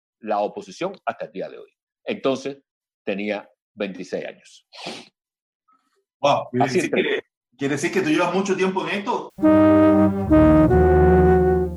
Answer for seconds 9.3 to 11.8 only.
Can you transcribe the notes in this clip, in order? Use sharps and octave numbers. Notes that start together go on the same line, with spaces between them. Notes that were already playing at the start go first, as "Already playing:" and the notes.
G2 G3 D#4
A#1 D#2 D#4
D#2 F3 F#4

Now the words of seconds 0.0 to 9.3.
la oposición hasta el día de hoy. Entonces tenía 26 años. Wow, quiere decir, que, tú llevas mucho tiempo en esto.